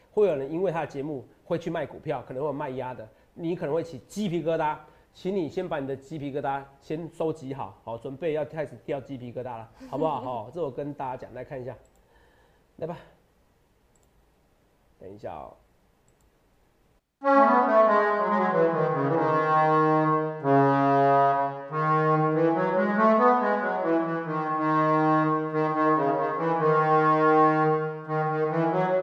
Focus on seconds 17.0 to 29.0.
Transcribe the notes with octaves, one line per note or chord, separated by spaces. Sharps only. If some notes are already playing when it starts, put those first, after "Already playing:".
C#4
A3
B3
A3
G#3
F#3
G#3
F#3
E3
D#3
C#3
E3
D#3
C#3
D#3
E3
F#3
G#3
A3
B3
G#3
F#3
E3
E3
D#3
D#3
D#3
D#3
C#3
D#3
E3
D#3
D#3
D#3
E3
F#3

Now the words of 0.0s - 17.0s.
会有人因为他的节目会去卖股票，可能会有卖压的，你可能会起鸡皮疙瘩。请你先把你的鸡皮疙瘩先收集好，好，准备要开始掉鸡皮疙瘩了，好不好？好，这我跟大家讲，来看一下，来吧，等一下哦、